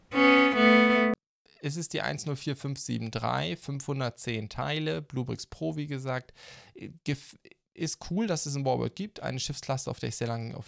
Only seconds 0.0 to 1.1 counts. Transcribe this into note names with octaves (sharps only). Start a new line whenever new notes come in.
B3 C#4
A3 B3